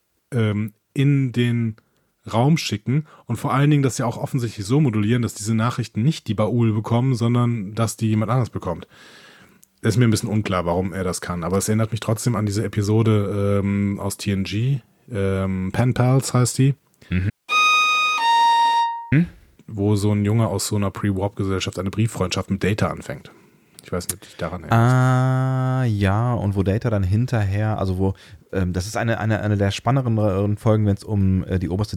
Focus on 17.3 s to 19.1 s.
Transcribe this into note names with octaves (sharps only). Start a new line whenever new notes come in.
D#6
A#5